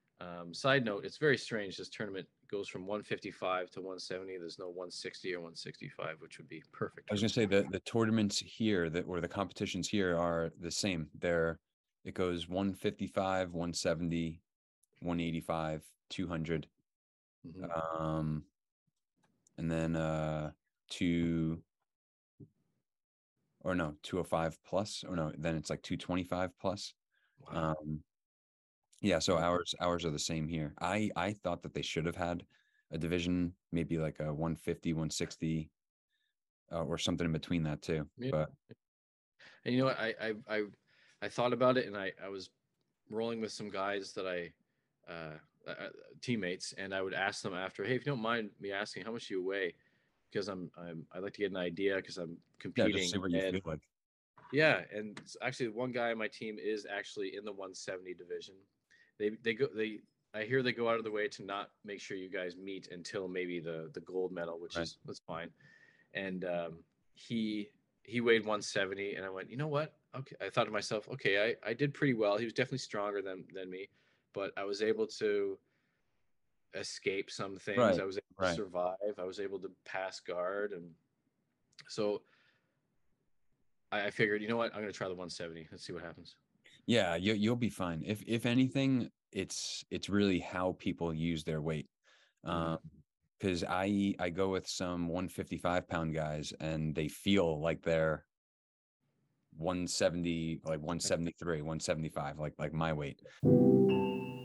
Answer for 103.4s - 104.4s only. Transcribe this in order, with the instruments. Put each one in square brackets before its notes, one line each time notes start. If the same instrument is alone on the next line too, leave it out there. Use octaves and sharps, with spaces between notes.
[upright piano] C3 G3 B3 E4 G4
A5 E7 F7